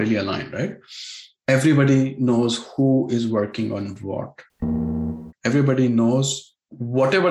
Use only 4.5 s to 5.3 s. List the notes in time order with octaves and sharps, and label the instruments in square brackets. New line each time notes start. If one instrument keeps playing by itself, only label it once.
[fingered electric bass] E2 A#3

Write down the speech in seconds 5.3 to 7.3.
Everybody knows whatever